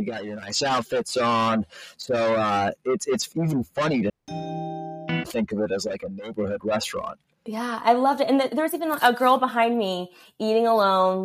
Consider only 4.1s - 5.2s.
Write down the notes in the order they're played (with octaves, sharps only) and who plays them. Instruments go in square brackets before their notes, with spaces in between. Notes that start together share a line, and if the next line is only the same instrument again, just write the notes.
[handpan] E3 D4 [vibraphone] G4 D#5 G5
[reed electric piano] E3 [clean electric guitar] B3